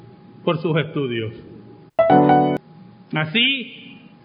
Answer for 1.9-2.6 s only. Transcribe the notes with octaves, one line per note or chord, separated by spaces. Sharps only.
E5
D3 F#3 B3 D4 F#5
F#5